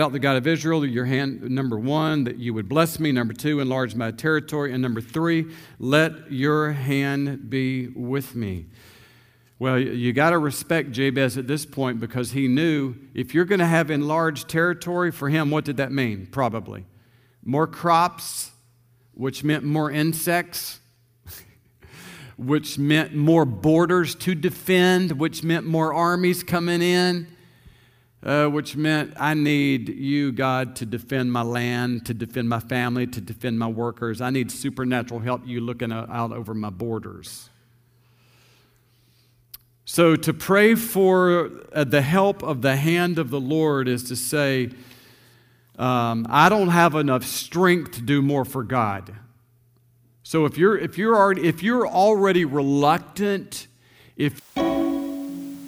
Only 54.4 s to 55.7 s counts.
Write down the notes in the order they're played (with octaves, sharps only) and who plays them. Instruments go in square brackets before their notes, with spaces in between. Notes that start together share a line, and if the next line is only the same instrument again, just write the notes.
[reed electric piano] C#4 [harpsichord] E4 C#5 F#5